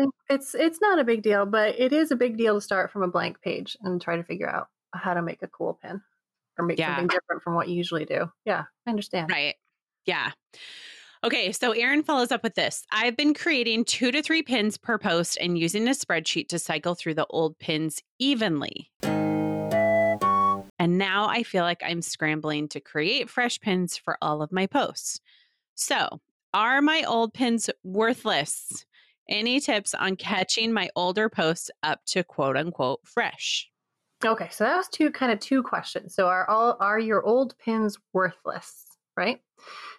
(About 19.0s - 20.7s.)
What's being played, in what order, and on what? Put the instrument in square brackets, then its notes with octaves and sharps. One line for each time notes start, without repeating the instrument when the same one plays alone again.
[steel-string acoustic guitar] G#2 D#3 D#4
[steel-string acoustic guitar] G#2 [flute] E5
[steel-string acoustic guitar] G2 [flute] C#6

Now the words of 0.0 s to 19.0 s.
Deal. It's it's not a big deal, but it is a big deal to start from a blank page and try to figure out how to make a cool pin or make yeah. something different from what you usually do. Yeah, I understand. Right. Yeah. Okay, so Erin follows up with this. I've been creating two to three pins per post and using a spreadsheet to cycle through the old pins evenly.